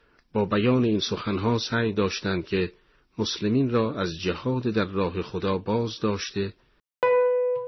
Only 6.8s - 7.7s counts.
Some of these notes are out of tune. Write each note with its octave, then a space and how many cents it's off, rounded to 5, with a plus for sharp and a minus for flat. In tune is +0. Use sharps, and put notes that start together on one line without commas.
B4 +10